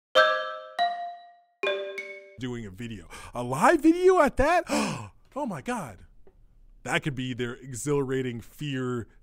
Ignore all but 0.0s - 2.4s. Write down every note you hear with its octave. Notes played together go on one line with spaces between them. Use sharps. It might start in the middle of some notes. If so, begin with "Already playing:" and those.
C5 D#5 D6 E6 G6 G#6
F5
G4 D5
C#7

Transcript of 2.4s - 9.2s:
doing a video, a live video at that. oh my god, that could be their exhilarating fear